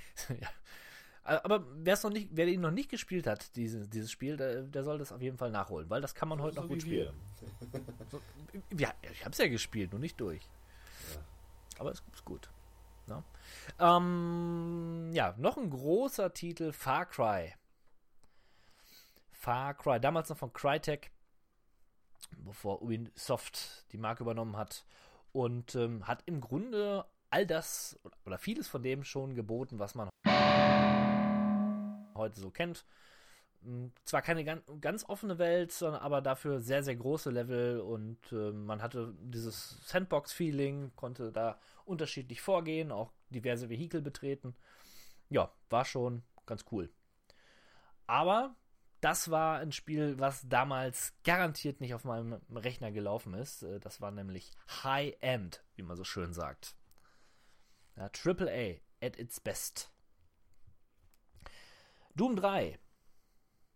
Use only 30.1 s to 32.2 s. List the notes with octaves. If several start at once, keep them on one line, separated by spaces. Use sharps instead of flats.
G#3 D5 E5 F#5